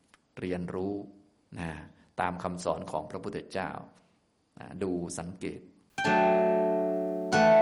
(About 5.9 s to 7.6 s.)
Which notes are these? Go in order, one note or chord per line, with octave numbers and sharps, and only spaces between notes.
G5
F#3 A3 D4 A5
E3 A3 E4 F#5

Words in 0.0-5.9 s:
เรียนรู้นะตามคำสอนของพระพุทธเจ้าดูสังเกต